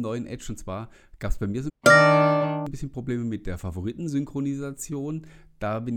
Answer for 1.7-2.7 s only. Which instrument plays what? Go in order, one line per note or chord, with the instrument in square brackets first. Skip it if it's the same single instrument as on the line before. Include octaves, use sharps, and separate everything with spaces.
[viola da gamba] D#3 D4 [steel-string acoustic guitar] D5 [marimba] F6 A#6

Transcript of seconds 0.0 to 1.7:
neuen Edge und zwar gab es bei mir so